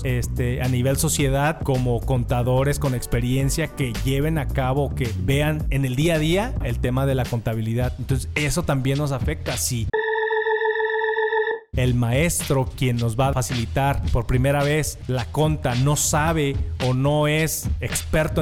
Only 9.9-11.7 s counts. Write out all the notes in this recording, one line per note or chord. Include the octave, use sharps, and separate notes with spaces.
A4 A5 A#5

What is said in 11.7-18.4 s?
el maestro quien nos va a facilitar por primera vez la conta no sabe o no es experto